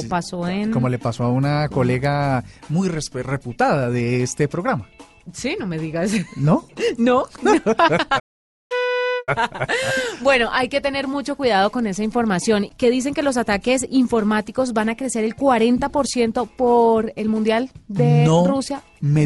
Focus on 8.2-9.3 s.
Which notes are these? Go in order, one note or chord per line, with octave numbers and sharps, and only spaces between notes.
B4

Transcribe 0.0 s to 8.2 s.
pasó en... Como le pasó a una colega muy reputada de este programa. Sí, no me digas. ¿No? No.